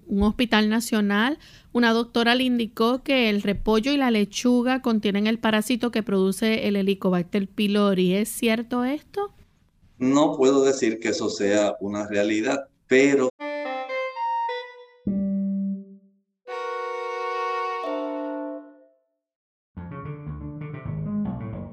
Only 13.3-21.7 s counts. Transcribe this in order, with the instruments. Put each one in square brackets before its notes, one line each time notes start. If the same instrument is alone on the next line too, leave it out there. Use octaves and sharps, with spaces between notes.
[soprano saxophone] D4
C4
C5
A#5
B4
[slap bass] G3
[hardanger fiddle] F#4 A#4 [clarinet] B4
[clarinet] D4 [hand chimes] C5 E5
[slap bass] F2
C#3
D3
D2
D3
D3
C3
G#1
G#3
B1
A2
F#1